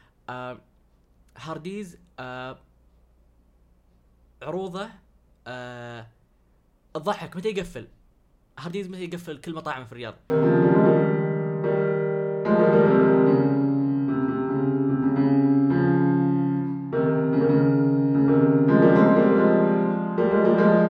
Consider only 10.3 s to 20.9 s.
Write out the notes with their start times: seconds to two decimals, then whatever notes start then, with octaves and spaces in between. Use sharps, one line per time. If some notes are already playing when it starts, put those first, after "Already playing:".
Already playing: C3 D#3
10.42 C#3 F3
10.62 G3
10.74 G#3
10.85 D#3 G3
11.64 D#3 G3
12.45 F3 G#3
12.59 D#3 G3
12.72 G3 A#3
12.85 C3 D#3
13.26 C#3
14.08 C3
14.28 C3
14.49 C#3
14.89 C3
15.02 C#3
15.16 C#3
15.70 C#3 F3
16.92 C3 D#3
17.33 C#3
17.41 D#3
17.49 C#3
18.15 C#3
18.28 C3 D#3
18.68 F3 G#3
18.82 G3 A#3
18.95 G#3 C4
19.16 G3 A#3
19.36 F3 G#3
20.18 G3 A#3
20.31 F3 G#3
20.44 G3 A#3
20.58 F3 G#3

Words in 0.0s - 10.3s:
آه هارديز آه عروضه آه تضحك متى يقفل؟ هارديز متى يقفل كل مطاعم في الرياض؟